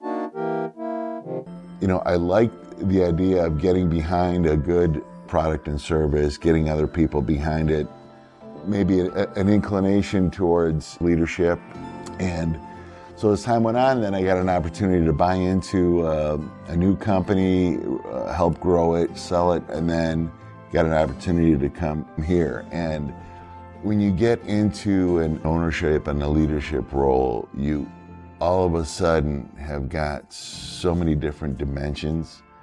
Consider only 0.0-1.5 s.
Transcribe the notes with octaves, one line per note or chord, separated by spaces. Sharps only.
A#3 D4 D#4 F#4 A5
E3 A#3 G4 A#4
A#3 E4
C3 D#3 F3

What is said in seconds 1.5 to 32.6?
you know, I liked the idea of getting behind a good product and service, getting other people behind it, maybe a, an inclination towards leadership. And so as time went on, then I got an opportunity to buy into uh, a new company, uh, help grow it, sell it, and then got an opportunity to come here. And when you get into an ownership and a leadership role, you all of a sudden have got so many different dimensions